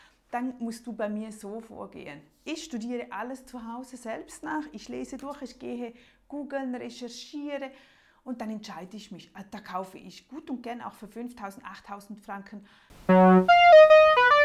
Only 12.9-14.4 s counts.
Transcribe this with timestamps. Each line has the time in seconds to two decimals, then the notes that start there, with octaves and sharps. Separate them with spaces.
13.09 F#3
13.48 F5
13.72 D#5
13.90 D#5
14.17 B4
14.31 D5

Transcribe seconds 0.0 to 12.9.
dann musst du bei mir so vorgehen. Ich studiere alles zu Hause selbst nach, ich lese durch, ich gehe googeln, recherchiere und dann entscheide ich mich, ah, da kaufe ich gut und gern auch für 5.000, 8.000 Franken